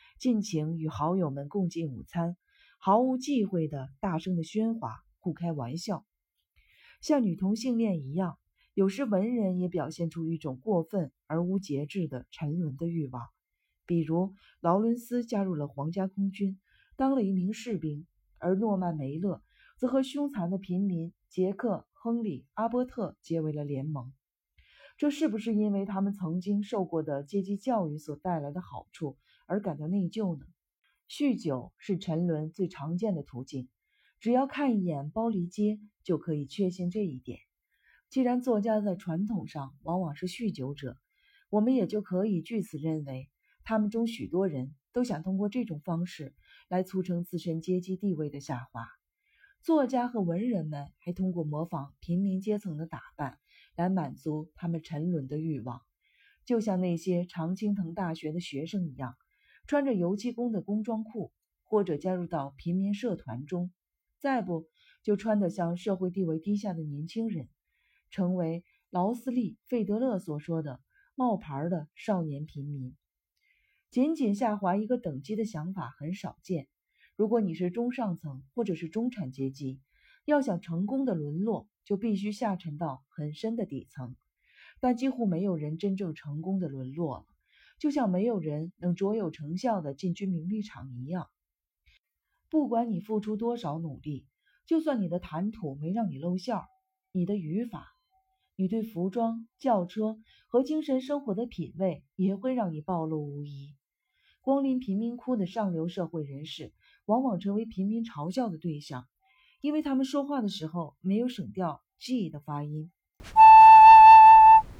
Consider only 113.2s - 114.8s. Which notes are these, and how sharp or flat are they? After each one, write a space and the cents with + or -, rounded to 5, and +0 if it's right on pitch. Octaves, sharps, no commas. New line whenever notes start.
A5 +5